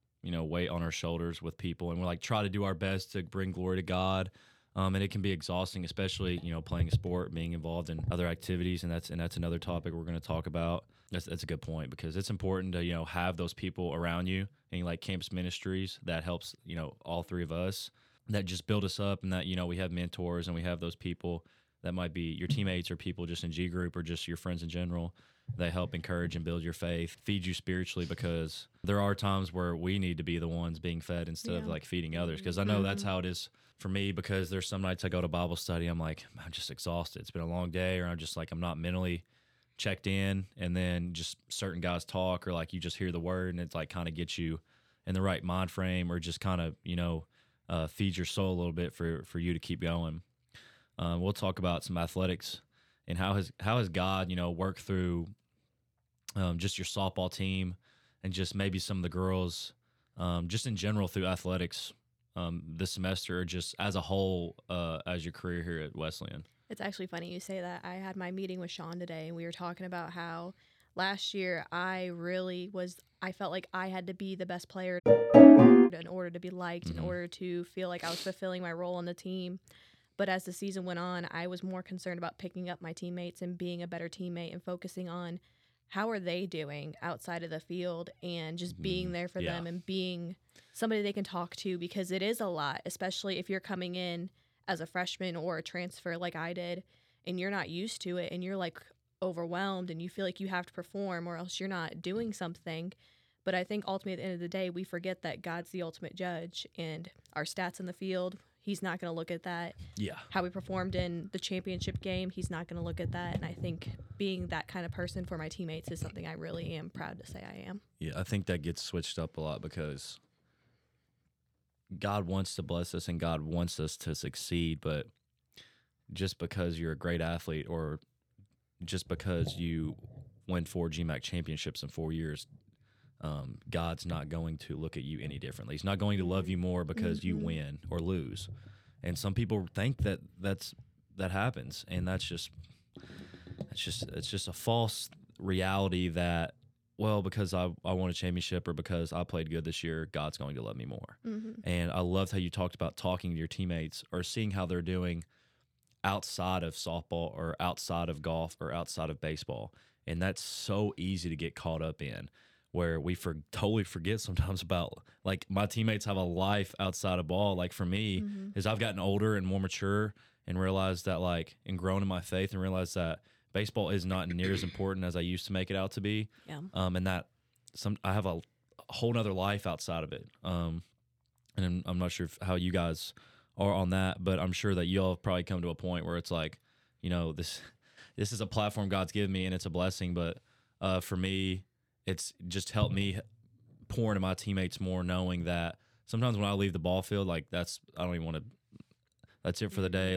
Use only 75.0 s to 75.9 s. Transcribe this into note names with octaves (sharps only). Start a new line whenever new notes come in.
A#4 D5
A#3 C#4 D#4 A4 C#5 E5
A#3 B3 F4 G4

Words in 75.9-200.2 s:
to, in order to be liked, Mhm. in order to feel like I was fulfilling my role on the team. But as the season went on, I was more concerned about picking up my teammates and being a better teammate and focusing on how are they doing outside of the field and just being Mhm. there for Yeah. them and being somebody they can talk to because it is a lot, especially if you're coming in as a freshman or a transfer like I did and you're not used to it and you're like overwhelmed and you feel like you have to perform or else you're not doing something. But I think ultimately at the end of the day, we forget that God's the ultimate judge and our stats in the field, He's not going to look at that. Yeah, How we performed in the championship game, He's not going to look at that. And I think being that kind of person for my teammates is something I really am proud to say I am. yeah. I think that gets switched up a lot because God wants to bless us and God wants us to succeed, but just because you're a great athlete or just because you win four GMAC championships in four years, um, God's not going to look at you any differently. He's not going to love you more because you Mhm. win or lose. And some people think that that's that happens, and that's just it's just it's just a false reality that well because I I won a championship or because I played good this year, God's going to love me more. Mm-hmm. And I loved how you talked about talking to your teammates or seeing how they're doing outside of softball or outside of golf or outside of baseball. And that's so easy to get caught up in where we for totally forget sometimes about like my teammates have a life outside of ball. Like for me, Mhm. as I've gotten older and more mature and realized that like and grown in my faith and realized that baseball is not near as important as I used to make it out to be Yeah. um, and that some I have a, a whole nother life outside of it. Um, and I'm, I'm not sure if, how you guys are on that, but I'm sure that y'all have probably come to a point where it's like, you know, this this is a platform God's given me and it's a blessing, but uh, for me, it's just helped me pour into my teammates more, knowing that sometimes when I leave the ball field, like that's I don't even want to. That's it for the day.